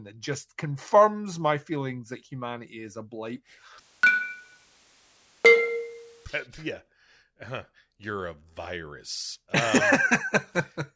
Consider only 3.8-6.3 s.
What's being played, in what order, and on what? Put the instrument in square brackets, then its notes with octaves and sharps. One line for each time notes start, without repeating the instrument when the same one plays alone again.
[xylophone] F#6 D7
A#4 C7